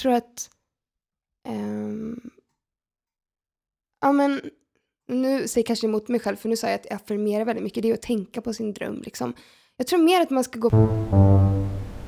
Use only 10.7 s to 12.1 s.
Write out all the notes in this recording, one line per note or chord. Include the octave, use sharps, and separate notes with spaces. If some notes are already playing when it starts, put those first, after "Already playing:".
A2
G2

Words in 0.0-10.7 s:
tror att... ehm, ja, men nu säger jag kanske emot mig själv, för nu sa jag att jag affirmerar väldigt mycket. Det är att tänka på sin dröm. Liksom. Jag tror mer att man ska gå